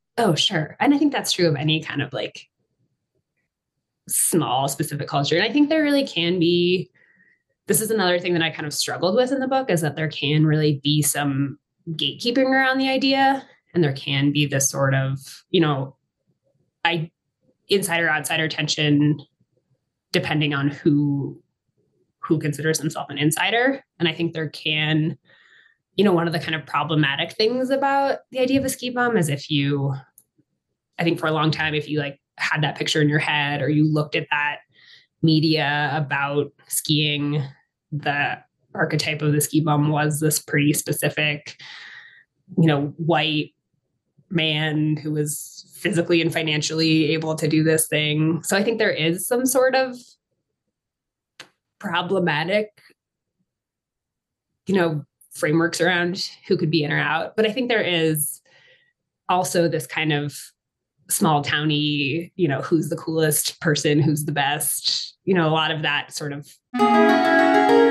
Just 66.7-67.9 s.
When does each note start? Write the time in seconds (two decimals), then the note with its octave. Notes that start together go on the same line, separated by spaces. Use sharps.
66.74 B3
66.79 A#3 G#4
66.94 E4
67.02 C#4
67.09 F#4
67.25 E4
67.39 F#4
67.54 G#4
67.69 C#4 A#4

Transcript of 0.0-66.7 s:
Oh, sure. And I think that's true of any kind of like small specific culture. And I think there really can be this is another thing that I kind of struggled with in the book is that there can really be some gatekeeping around the idea and there can be this sort of, you know, I insider outsider tension depending on who who considers himself an insider. And I think there can you know, one of the kind of problematic things about the idea of a ski bum is if you, I think for a long time, if you like had that picture in your head or you looked at that media about skiing, the archetype of the ski bum was this pretty specific, you know, white man who was physically and financially able to do this thing. So I think there is some sort of problematic, you know, frameworks around who could be in or out. But I think there is also this kind of small towny, you know, who's the coolest person, who's the best. You know, a lot of that sort of